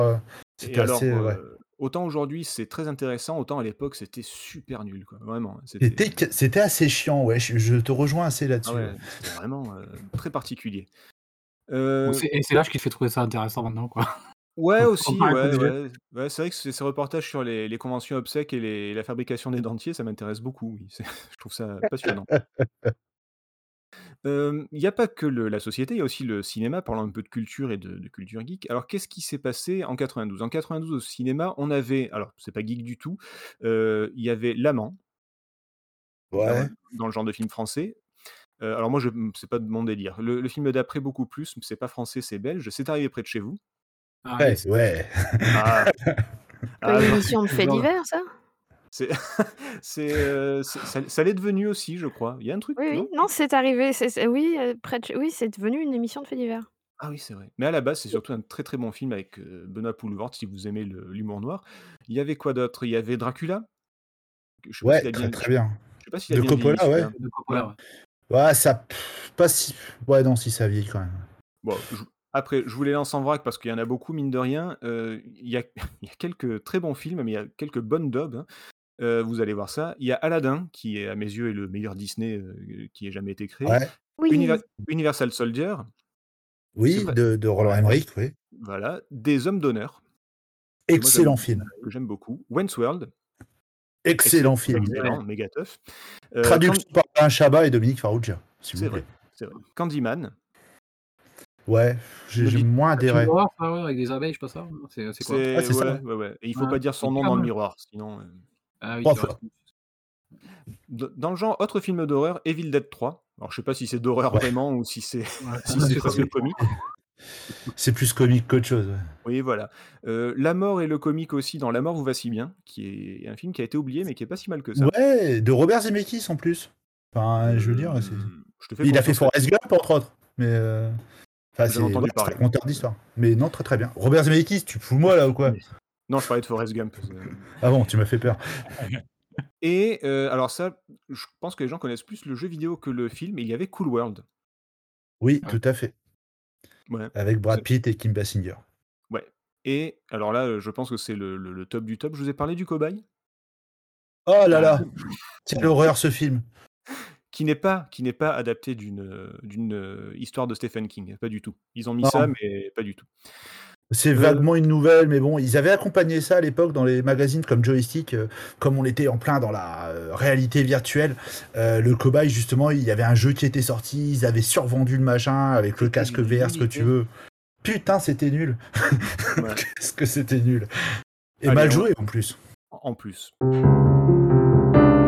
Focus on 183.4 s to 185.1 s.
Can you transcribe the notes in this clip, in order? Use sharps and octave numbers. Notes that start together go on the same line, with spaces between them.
C3
C#2
C#2
F3
C3
C#2
C#2 D4